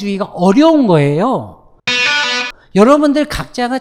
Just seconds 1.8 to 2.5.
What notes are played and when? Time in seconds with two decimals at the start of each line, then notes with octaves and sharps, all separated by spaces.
1.88 B3
2.06 D4
2.23 B3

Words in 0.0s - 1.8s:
주기가 어려운 거예요.